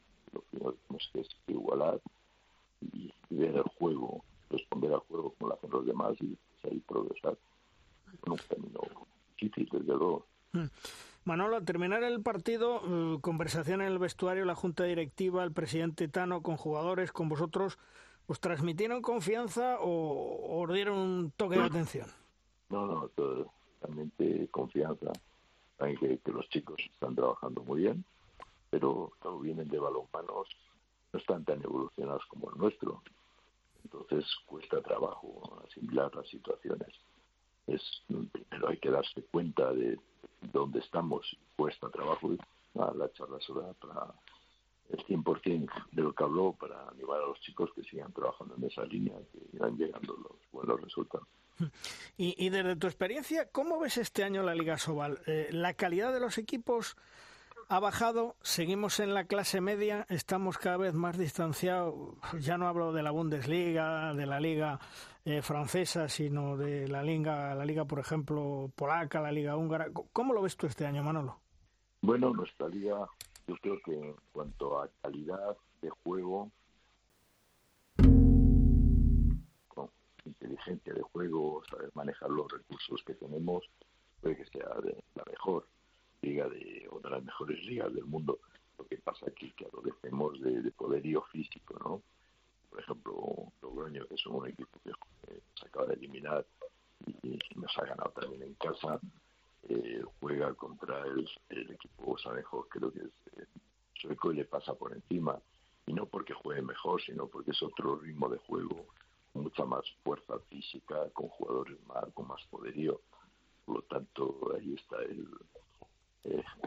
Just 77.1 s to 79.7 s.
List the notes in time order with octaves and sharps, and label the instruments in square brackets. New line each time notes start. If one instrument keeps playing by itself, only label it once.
[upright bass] F1 D#2